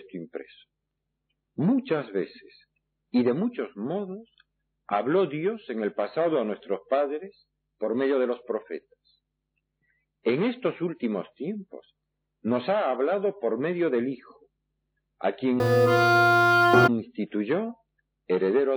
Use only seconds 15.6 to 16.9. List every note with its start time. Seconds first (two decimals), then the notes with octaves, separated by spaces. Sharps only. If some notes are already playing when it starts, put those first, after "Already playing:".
Already playing: A#2 B3
15.87 F4
16.73 B2